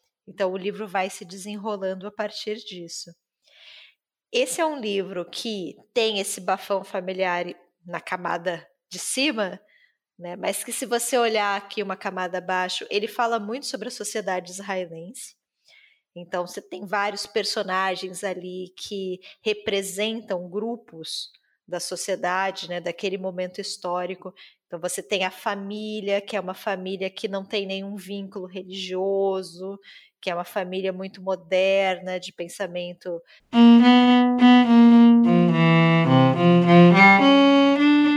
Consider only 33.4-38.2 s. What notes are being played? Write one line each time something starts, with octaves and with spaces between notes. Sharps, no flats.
A#3
B3
B3
A#3
F3
E3
C3
F3
F3
G3
C#4
D4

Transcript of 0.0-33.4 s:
Então o livro vai se desenrolando a partir disso. Esse é um livro que tem esse bafão familiar na camada de cima, né? Mas que se você olhar aqui uma camada abaixo, ele fala muito sobre a sociedade israelense. Então você tem vários personagens ali que representam grupos da sociedade, né, daquele momento histórico. Então você tem a família, que é uma família que não tem nenhum vínculo religioso, que é uma família muito moderna, de pensamento